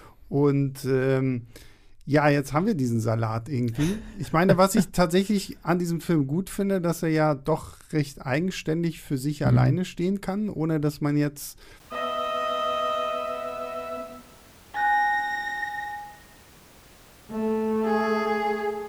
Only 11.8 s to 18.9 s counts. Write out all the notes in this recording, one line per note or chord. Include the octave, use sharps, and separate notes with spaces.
B3 D#5 E5
G#5 F#6 G6 A#6
A3
G#4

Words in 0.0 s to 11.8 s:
Und ähm, ja, jetzt haben wir diesen Salat irgendwie. Ich meine, was ich tatsächlich an diesem Film gut finde, dass er ja doch recht eigenständig für sich Mhm. alleine stehen kann, ohne dass man jetzt